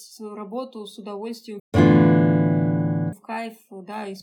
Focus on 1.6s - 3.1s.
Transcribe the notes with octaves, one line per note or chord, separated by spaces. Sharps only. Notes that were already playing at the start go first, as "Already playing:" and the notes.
A2 D3 E3 B3 F4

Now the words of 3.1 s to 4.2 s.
в кайф, да, и с